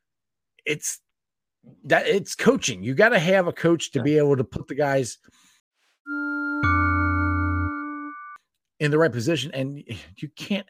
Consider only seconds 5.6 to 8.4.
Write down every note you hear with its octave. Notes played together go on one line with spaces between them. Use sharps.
D4 F6
F2 D6 F#6 C#7